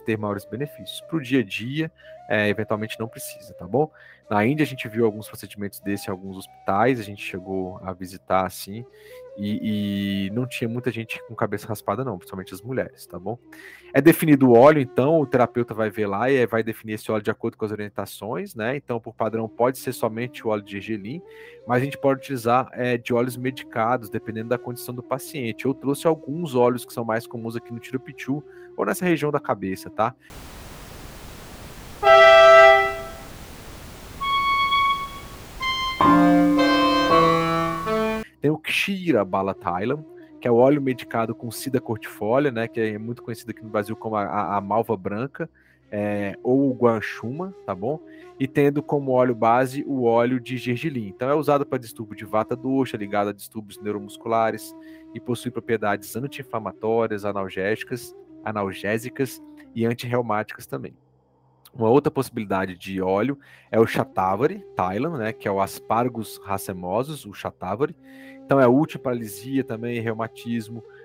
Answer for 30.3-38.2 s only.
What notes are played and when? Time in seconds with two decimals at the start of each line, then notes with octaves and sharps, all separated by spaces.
32.04 G4 E5
34.21 C#6
35.61 C6
36.01 F3 D4 C6
36.58 C#3 E3 C5
37.10 E3 C#6
37.87 A3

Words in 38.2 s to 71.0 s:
Tem o Kshira Balatailam, que é o óleo medicado com sida cortifólia, né? Que é muito conhecido aqui no Brasil como a, a, malva branca é, ou o guanchuma, tá bom? E tendo como óleo base o óleo de gergelim. Então é usado para distúrbio de vata dosha, ligado a distúrbios neuromusculares e possui propriedades anti-inflamatórias, analgésicas, analgésicas e antirreumáticas também. Uma outra possibilidade de óleo é o Shatavari, Thailand, né, que é o Aspargus racemosus, o Shatavari. Então é útil para paralisia também, reumatismo,